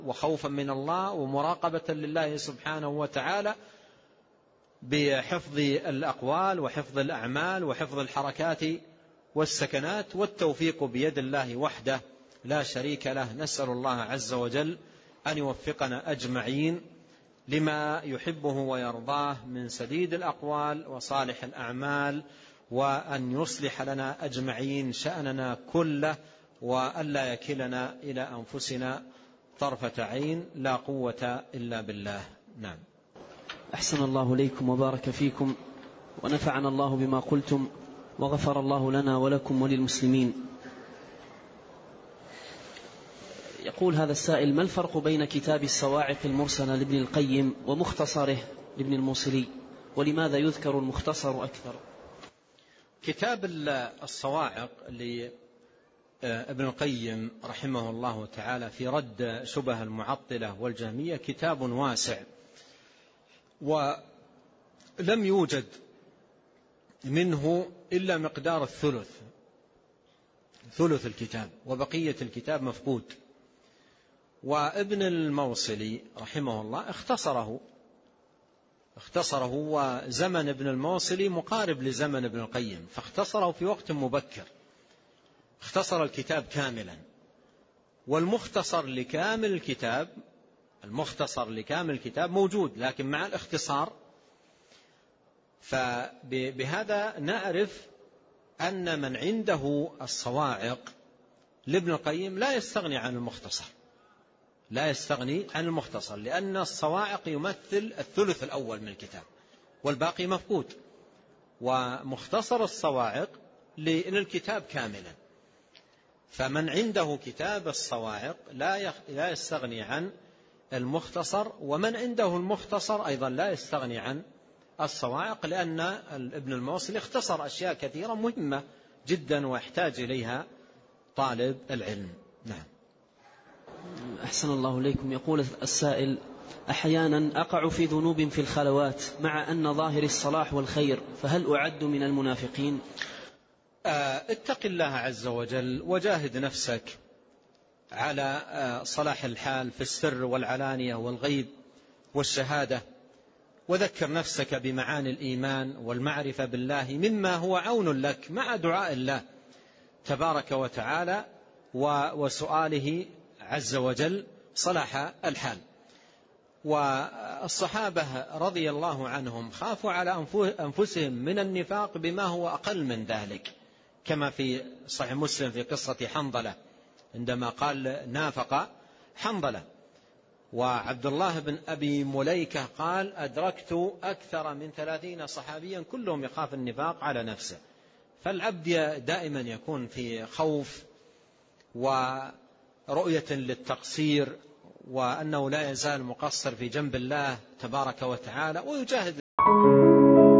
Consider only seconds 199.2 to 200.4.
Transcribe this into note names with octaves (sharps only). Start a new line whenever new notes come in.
C#6
G#3 B5
C#3
E4
C#4
G#3 E5